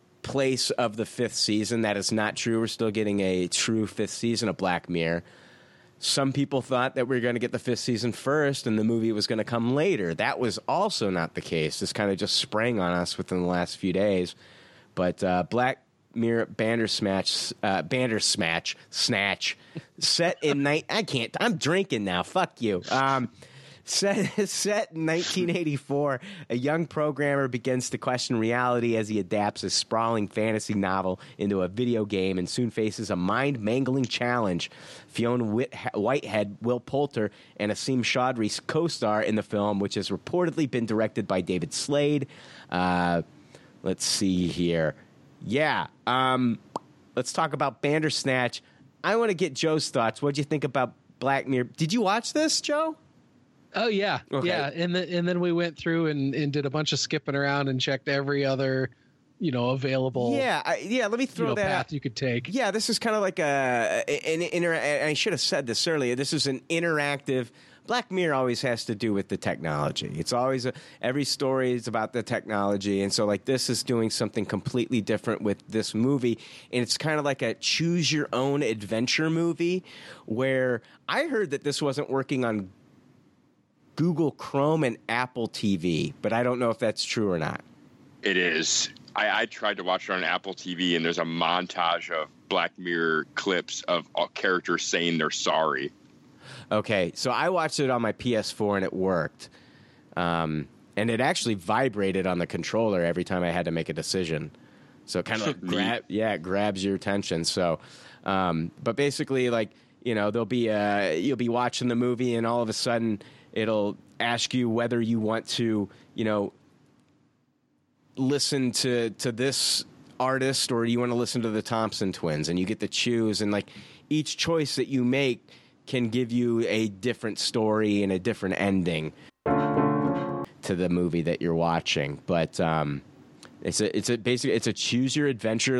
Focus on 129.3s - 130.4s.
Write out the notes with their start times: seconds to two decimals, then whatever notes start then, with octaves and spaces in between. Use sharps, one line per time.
129.46 D3 A3 C#4 F4
129.75 D3 A3 C#4 F4
130.03 C#3 F3 C#4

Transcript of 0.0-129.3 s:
place of the fifth season. That is not true. We're still getting a true fifth season of Black Mirror. Some people thought that we were going to get the fifth season first and the movie was going to come later. That was also not the case. This kind of just sprang on us within the last few days. But uh, Black Mirror Bandersnatch, uh, Bandersnatch, Snatch, set in night. I can't. I'm drinking now. Fuck you. Um, set set in 1984, a young programmer begins to question reality as he adapts a sprawling fantasy novel into a video game and soon faces a mind mangling challenge. Fiona Whit- Whitehead, Will Poulter, and Asim Chaudhry co-star in the film, which has reportedly been directed by David Slade. Uh, let's see here. Yeah. Um, let's talk about Bandersnatch. I want to get Joe's thoughts. What do you think about Black Mirror? Did you watch this, Joe? Oh yeah, Okay. yeah, and then and then we went through and, and did a bunch of skipping around and checked every other, you know, available Yeah, I, yeah. Let me you throw know, that. path out. you could take. Yeah, this is kind of like a an inter. I should have said this earlier. This is an interactive. Black Mirror always has to do with the technology. It's always a, every story is about the technology, and so like this is doing something completely different with this movie, and it's kind of like a choose your own adventure movie. Where I heard that this wasn't working on Google Chrome and Apple TV, but I don't know if that's true or not. It is. I, I tried to watch it on Apple TV, and there's a montage of Black Mirror clips of characters saying they're sorry. Okay, so I watched it on my PS4 and it worked. Um, and it actually vibrated on the controller every time I had to make a decision. So it kind of like grab, yeah, it grabs your attention. So, um, but basically, like you know, there'll be a you'll be watching the movie, and all of a sudden, it'll ask you whether you want to, you know, listen to to this artist or you want to listen to the Thompson twins and you get to choose. And like each choice that you make can give you a different story and a different ending